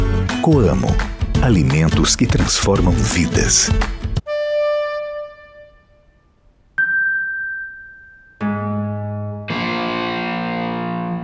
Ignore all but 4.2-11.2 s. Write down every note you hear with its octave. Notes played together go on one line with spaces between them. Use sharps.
D5
G6
G#2
F3 A#3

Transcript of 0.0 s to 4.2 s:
Coamo alimentos que transformam vidas.